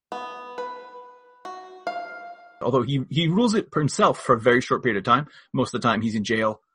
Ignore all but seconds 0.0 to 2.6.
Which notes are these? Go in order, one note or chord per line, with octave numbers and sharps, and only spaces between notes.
B3
B4
F#4
F5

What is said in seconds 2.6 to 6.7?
Although he he rules it for himself for a very short period of time. Most of the time he's in jail